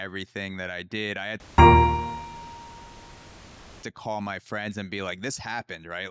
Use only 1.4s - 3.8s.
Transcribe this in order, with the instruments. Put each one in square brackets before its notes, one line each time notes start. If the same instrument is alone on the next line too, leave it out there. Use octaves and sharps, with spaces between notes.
[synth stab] D#2 A#2 [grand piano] A#5 D7